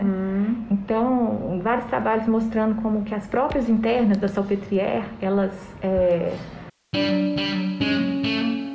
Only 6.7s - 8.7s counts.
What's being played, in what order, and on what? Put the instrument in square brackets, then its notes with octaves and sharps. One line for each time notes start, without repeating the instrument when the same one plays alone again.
[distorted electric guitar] G3 [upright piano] D4
[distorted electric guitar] G3
[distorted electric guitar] G#3 [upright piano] C#4
[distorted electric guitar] A3